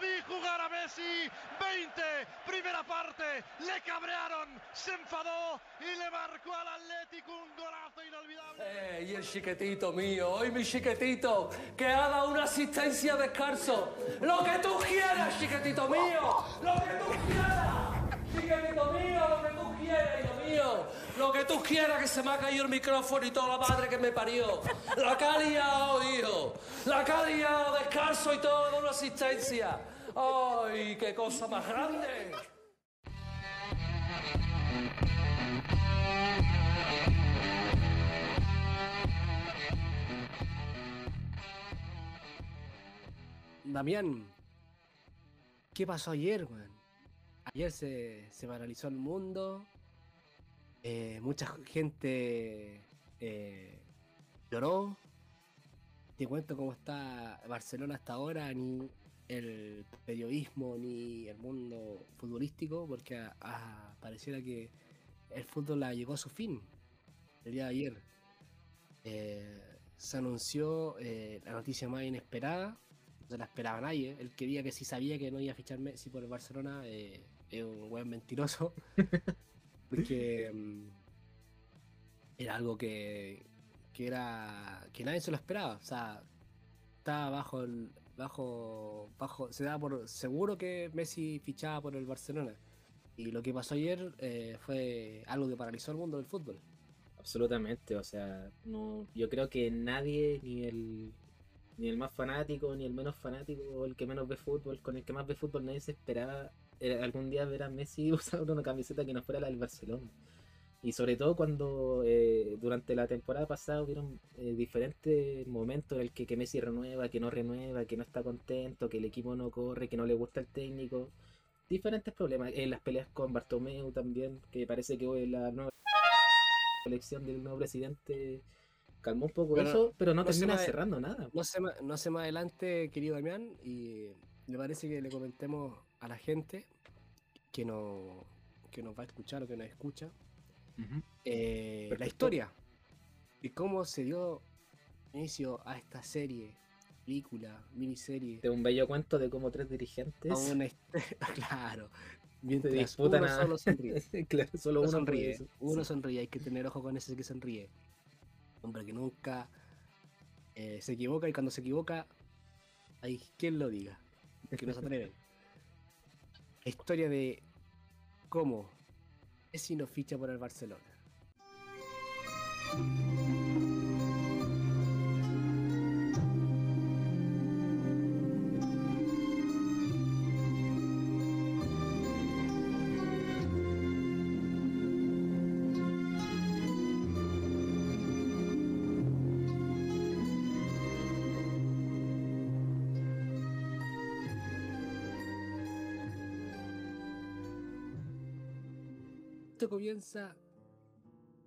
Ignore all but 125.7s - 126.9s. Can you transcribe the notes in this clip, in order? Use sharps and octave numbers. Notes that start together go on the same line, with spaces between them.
G#5
D#5
F5
A#5